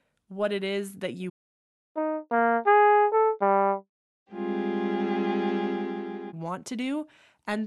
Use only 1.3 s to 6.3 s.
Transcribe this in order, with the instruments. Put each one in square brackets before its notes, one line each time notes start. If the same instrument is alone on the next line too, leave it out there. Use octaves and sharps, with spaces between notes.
[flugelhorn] D#4
A#3
G#4
A4
G3
[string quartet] G3 G#3 C4 F4 G4 G#4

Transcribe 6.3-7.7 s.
want to do. And